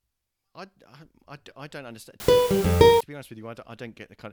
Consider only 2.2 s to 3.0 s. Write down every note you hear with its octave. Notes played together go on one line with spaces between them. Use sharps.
B4
G3
F2
A#4